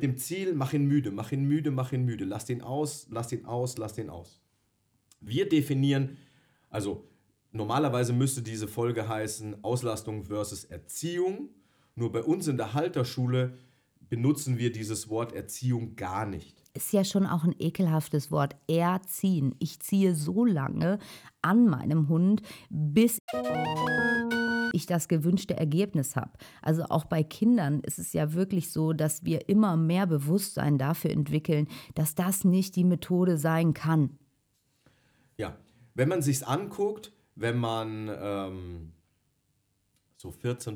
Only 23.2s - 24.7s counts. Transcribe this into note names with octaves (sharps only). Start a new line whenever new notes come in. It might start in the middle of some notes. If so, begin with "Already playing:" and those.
F5
B3 D#5
D#5
D#3
F#5
D#3 A#5
B5
B3
G#6
A#3
A#3
A#3 F#6
A#3